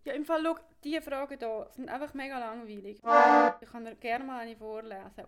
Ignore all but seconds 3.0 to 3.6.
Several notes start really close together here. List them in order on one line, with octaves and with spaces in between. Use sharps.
A#3 D4 B3